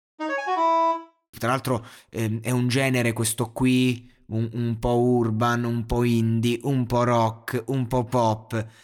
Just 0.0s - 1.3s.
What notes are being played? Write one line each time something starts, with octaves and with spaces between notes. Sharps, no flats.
D#4
C#5
G#5
F#4
E4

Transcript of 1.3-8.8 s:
Tra l'altro eh, è un genere questo qui un, un, po' urban, un po' indie, un po' rock, un po' pop